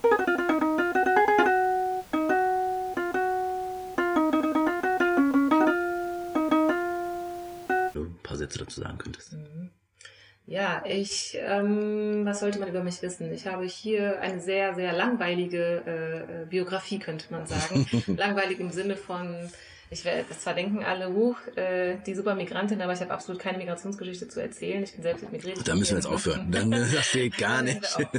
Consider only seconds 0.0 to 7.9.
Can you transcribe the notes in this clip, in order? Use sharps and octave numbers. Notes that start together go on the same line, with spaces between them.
A#4
G#4
F#4
F4
F4
D#4
D#4
F4
F#4
F#4
G#4
G#4
F4
F#4
D#4
F#4
F4
F#4
F4
D#4
D#4
D#4
D#4
F4
F#4
F4
C#4
C#4
D#4
F#4
F4
D#4
D#4
F4
F#4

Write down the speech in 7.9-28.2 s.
du ein paar Sätze dazu sagen könntest? Mhm. Ja, ich, ähm, was sollte man über mich wissen? Ich habe hier eine sehr, sehr langweilige äh, Biografie, könnte man sagen. Langweilig im Sinne von ich werde, das zwar denken alle, huch, äh, die super Migrantin, aber ich habe absolut keine Migrationsgeschichte zu erzählen. Ich bin selbst migriert. Da müssen wir jetzt aufhören. Dann äh, das geht gar nicht.